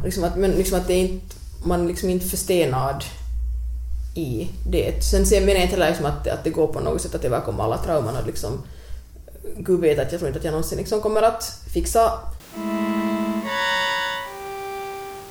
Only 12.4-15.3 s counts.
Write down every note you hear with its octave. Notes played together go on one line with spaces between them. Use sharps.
G#3 A3 E4
C#5 A#5 B5 F#6 G#6 A6
G4